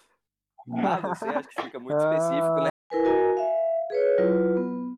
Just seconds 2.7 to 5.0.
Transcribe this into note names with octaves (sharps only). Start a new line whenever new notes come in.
E4 A#4 B4 G#5
F#4 A#4 D#5 G#5 A#5
E5 F5
G#4 B4 C#5
F#3 E4 F4 B4
B3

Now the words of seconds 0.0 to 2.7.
Ah, não sei, acho que fica muito específico, né?